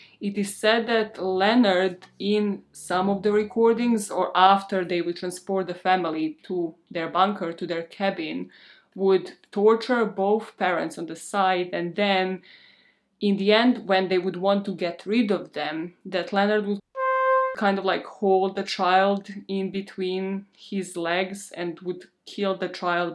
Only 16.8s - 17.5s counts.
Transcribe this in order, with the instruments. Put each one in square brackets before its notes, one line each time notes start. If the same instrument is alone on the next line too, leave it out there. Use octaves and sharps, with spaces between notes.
[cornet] C5